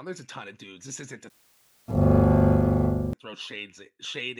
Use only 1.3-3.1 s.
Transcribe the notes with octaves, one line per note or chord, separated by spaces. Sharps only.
G1 D2